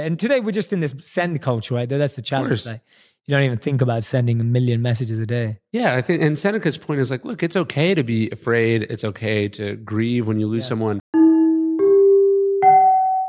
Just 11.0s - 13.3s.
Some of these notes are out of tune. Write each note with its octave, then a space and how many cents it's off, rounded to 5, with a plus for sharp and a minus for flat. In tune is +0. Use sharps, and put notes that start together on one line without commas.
E4 -40
G4 +10
F#5 +35